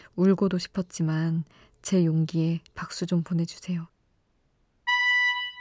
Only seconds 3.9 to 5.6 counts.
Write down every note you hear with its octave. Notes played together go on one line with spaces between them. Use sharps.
B5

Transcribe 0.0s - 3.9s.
울고도 싶었지만 제 용기에 박수 좀 보내주세요.